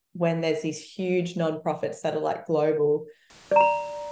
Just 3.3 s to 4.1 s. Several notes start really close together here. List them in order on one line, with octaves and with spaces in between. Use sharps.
D5 A#5 B5